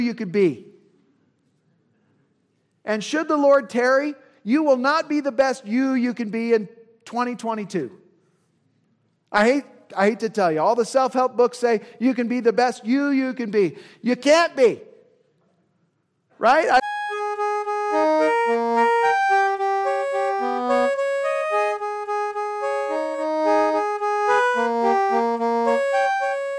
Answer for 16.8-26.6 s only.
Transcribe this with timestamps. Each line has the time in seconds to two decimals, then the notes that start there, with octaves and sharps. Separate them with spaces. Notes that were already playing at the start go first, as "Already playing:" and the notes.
16.82 G#5
17.11 G#4
17.37 G#4
17.66 G#4
17.93 D#4
18.20 A#4
18.48 A#3
18.76 A#4
19.03 G5
19.31 G4
19.58 G4
19.86 C#5
20.14 G4
20.41 B3
20.69 C#5
20.97 C#5
21.24 D#5
21.52 G#4
21.80 G#4
22.07 G#4
22.35 G#4
22.62 C#5
22.90 D#4
23.18 D#4
23.45 G#4
23.73 G#4
24.00 G#4
24.28 B4
24.56 A#3
24.83 G4
25.11 A#3
25.39 A#3
25.67 C#5
25.93 G5
26.21 C#5